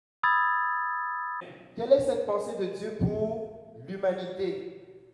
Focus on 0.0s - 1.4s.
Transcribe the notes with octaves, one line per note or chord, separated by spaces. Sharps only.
B5 D#6 E6 G#6 A6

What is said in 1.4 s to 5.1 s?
Quelle est cette pensée de Dieu pour l'humanité?